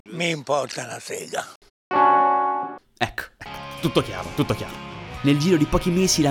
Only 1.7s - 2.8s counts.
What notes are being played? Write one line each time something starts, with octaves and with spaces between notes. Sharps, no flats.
C#4 D4 F#4